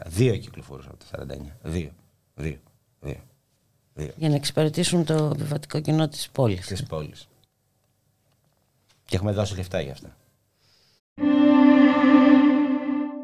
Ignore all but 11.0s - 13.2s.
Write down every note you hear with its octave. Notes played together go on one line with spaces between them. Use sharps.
C4 D4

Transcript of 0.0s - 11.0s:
Δύο κυκλοφορούσαν από τα 49. Δύο. Δύο. Δύο. Δύο. Για να εξυπηρετήσουν το επιβατικό κοινό της πόλης. Της πόλης. Και έχουμε δώσει λεφτά για αυτά.